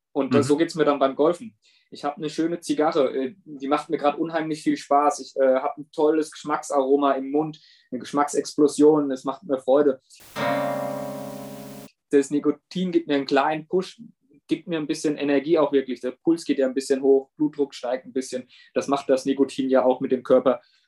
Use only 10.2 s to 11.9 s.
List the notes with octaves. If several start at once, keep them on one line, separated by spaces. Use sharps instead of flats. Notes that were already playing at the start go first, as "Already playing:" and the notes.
C#3 G3 G#3 A#3 C4